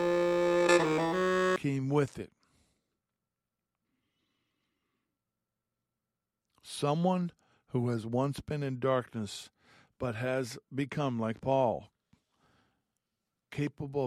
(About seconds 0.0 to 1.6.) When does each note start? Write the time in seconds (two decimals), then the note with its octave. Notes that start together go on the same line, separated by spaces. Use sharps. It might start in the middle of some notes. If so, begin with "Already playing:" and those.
Already playing: F3
0.69 F3
0.79 E3
0.84 D#3
0.99 E3
1.13 F#3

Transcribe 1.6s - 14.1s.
came with it. Someone who has once been in darkness but has become, like Paul, capable